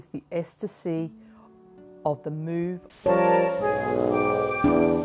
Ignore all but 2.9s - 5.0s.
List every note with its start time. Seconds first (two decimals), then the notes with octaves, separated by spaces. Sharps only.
3.06 F3 G3 A#4 C#5 A5
3.60 B1 G#2 G#4
4.10 G5 D6
4.64 E2 D4